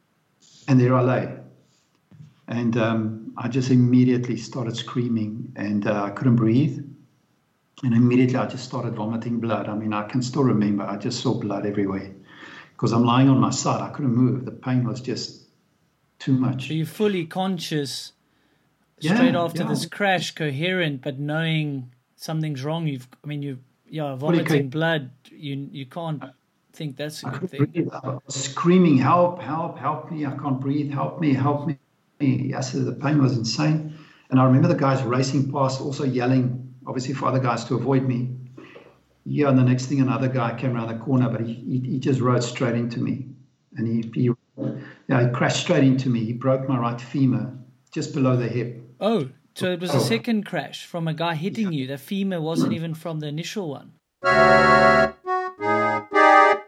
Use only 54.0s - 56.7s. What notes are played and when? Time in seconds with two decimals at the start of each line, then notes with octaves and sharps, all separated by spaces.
54.24 D2 C3 F#4 C#5 E5 F6
55.26 F#4
55.60 A2 D#4 G#4
56.14 D#4 G4 G#4 D5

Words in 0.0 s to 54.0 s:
And there I lay. And um, I just immediately started screaming and uh, I couldn't breathe. And immediately I just started vomiting blood. I mean, I can still remember, I just saw blood everywhere because I'm lying on my side. I couldn't move. The pain was just too much. So you're fully conscious straight yeah, after yeah. this crash, coherent, but knowing something's wrong. You've, I mean, you, yeah, vomiting blood. You, you can't think that's a good thing. screaming, help, help, help me. I can't breathe. Help me, help me. Yes, the pain was insane. And I remember the guys racing past, also yelling, obviously for other guys to avoid me. Yeah, and the next thing, another guy came around the corner, but he, he, he just rode straight into me. And he, he, yeah, he crashed straight into me. He broke my right femur just below the hip. Oh, so it was a second crash from a guy hitting you. The femur wasn't even from the initial one.